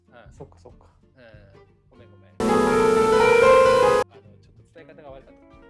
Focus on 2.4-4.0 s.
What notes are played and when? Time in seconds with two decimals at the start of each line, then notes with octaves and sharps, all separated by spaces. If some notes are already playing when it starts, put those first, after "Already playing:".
Already playing: A2 F#3 B3 A4
2.49 G#4
2.66 A#4
2.72 A4
2.97 A4
3.12 B4
3.20 A#4
3.42 C5
3.65 B4
3.83 G#4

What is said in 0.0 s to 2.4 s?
うんそっかそっかうん、ごめんごめん。